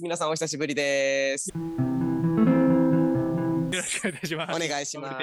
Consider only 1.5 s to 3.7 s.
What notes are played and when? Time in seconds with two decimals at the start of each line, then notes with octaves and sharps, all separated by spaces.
1.55 E3
1.78 C3
2.01 E3
2.24 E3
2.37 A3
2.47 E3 C4
2.70 E3
2.93 E3
3.15 C3
3.38 E3